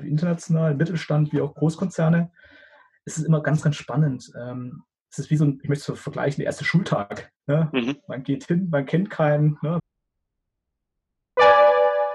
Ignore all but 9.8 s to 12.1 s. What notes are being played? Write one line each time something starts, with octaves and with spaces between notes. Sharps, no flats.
B4 D5 G#5